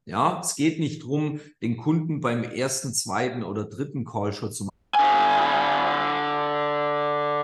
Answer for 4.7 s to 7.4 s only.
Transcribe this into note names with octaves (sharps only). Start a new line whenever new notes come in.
D3 G#5